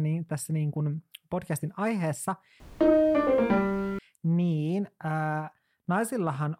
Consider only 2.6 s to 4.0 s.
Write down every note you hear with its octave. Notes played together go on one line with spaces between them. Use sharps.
D#4
D4
C4
A#3
G3